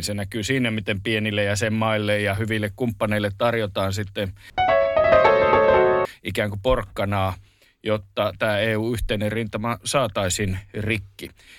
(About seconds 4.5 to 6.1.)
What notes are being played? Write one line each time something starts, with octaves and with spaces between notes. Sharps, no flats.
F#5
C#5 E5
D#5
E5
C5 D#5
A4 C#5
C5
A4 C#5
C5
F#4 A4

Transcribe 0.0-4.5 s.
Se näkyy siinä, miten pienille jäsenmaille ja hyville kumppaneille tarjotaan sitten